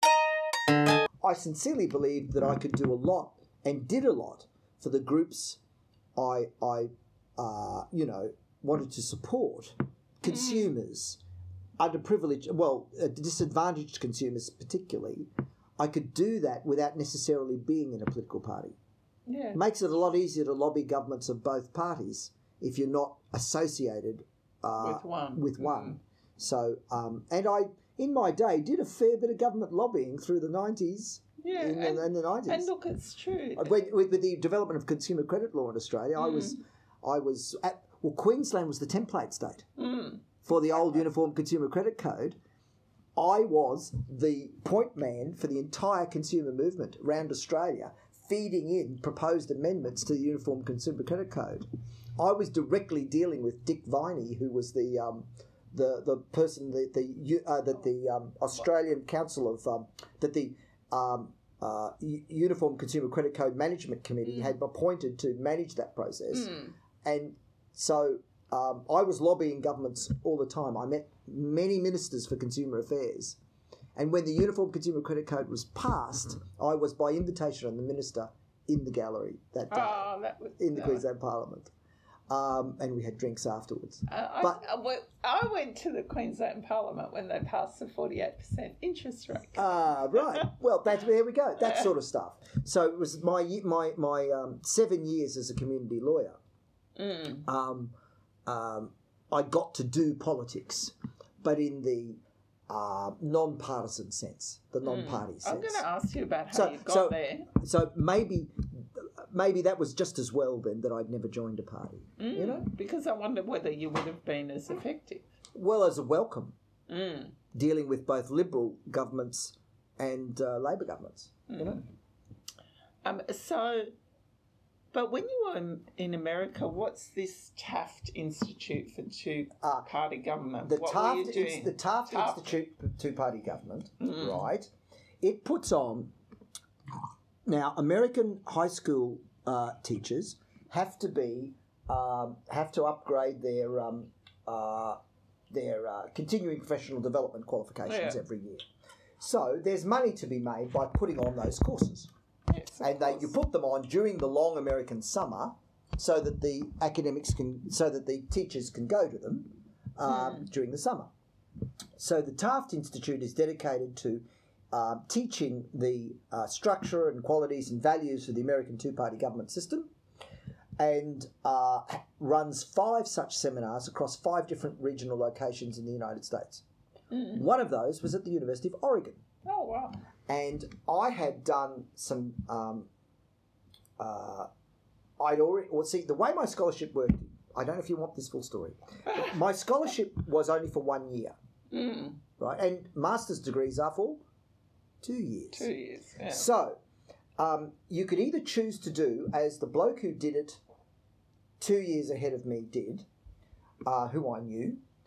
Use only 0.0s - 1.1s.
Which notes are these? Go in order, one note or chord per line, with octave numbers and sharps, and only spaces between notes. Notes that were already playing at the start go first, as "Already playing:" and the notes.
D#5 A#5
A#5
D3
D#5 G#5 A5